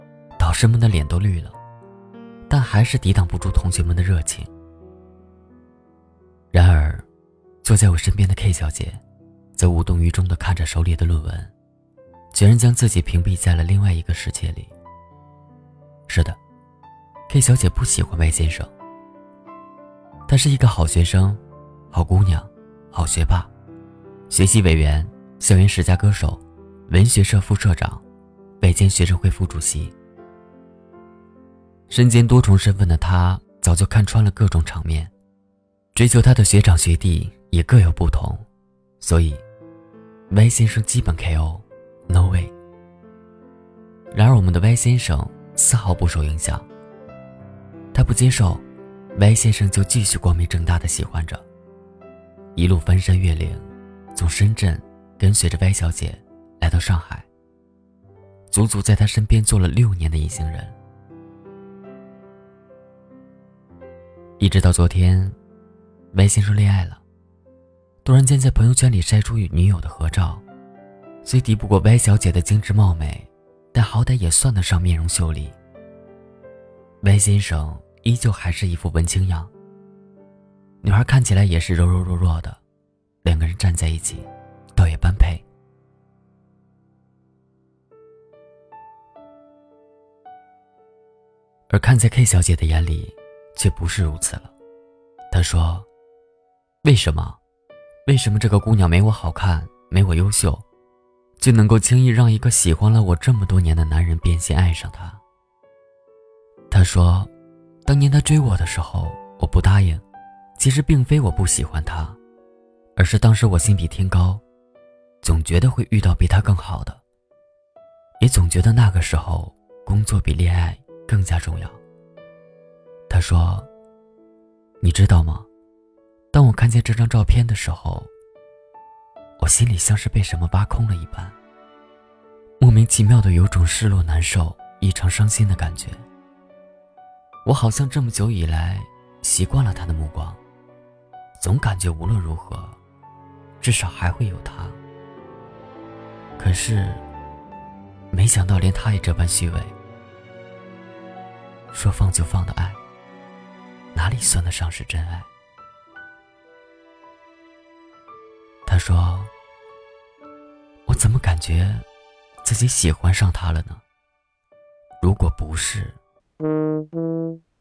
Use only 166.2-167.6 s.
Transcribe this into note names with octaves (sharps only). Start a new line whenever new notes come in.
D#3
E3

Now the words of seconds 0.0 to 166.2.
导师们的脸都绿了，但还是抵挡不住同学们的热情。然而，坐在我身边的 K 小姐，则无动于衷地看着手里的论文，竟然将自己屏蔽在了另外一个世界里。是的，K 小姐不喜欢 Y 先生，她是一个好学生。好姑娘，好学霸，学习委员，校园十佳歌手，文学社副社长，北京学生会副主席。身兼多重身份的他，早就看穿了各种场面。追求他的学长学弟也各有不同，所以，Y 先生基本 KO，No way。然而我们的 Y 先生丝毫不受影响，他不接受，Y 先生就继续光明正大的喜欢着。一路翻山越岭，从深圳 跟随着 Y 小姐 来到上海，足足在他身边做了六年的隐形人。一直到昨天，Y 先生恋爱了，突然间在朋友圈里晒出与女友的合照，虽敌不过 Y 小姐的精致貌美，但好歹也算得上面容秀丽。Y 先生依旧还是一副文青样。女孩看起来也是柔柔弱弱的，两个人站在一起，倒也般配。而看在 K 小姐的眼里，却不是如此了。她说：“为什么？为什么这个姑娘没我好看，没我优秀，就能够轻易让一个喜欢了我这么多年的男人变心爱上她？”她说：“当年他追我的时候，我不答应。”其实并非我不喜欢他，而是当时我心比天高，总觉得会遇到比他更好的，也总觉得那个时候工作比恋爱更加重要。他说：“你知道吗？当我看见这张照片的时候，我心里像是被什么挖空了一般，莫名其妙的有种失落、难受、异常伤心的感觉。我好像这么久以来习惯了他的目光。”总感觉无论如何，至少还会有他。可是，没想到连他也这般虚伪。说放就放的爱，哪里算得上是真爱？他说：“我怎么感觉自己喜欢上他了呢？如果不是，